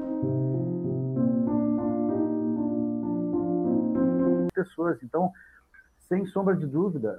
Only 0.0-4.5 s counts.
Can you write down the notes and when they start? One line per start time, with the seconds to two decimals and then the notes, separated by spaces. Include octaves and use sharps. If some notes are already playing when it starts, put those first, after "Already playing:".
Already playing: C4 D#4
0.22 C3
0.54 F3
0.84 C3
1.16 A#2 C4
1.47 A#2 D4
1.78 A#2 D4 F4
2.08 A#2 D#4 G4
2.40 A#2
2.56 D4 F4
2.71 A#2
3.02 F3 D4
3.33 F3 D4 F4
3.64 A#2 C4 D#4
3.95 F3 C4
4.19 C4
4.26 F3